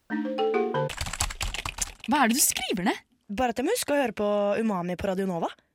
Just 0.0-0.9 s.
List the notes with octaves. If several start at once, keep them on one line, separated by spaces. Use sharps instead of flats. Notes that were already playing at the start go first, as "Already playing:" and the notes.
A3 D4 D#4
C5
A4 G5
A#3 F4 G4 G#4 F#5
D3 C5 A5